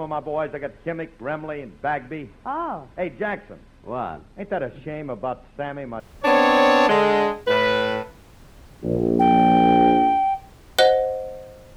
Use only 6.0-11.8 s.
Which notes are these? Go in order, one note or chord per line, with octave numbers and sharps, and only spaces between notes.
B3 C4 D4 C#5
D3 G#3
A2 B4
A#1
G5
C5 D#5 F#5 F#6 G7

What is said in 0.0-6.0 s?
of my boys. I got Kimmick, Remley, and Bagby. Oh. Hey, Jackson, What? ain't that a shame about Sammy, my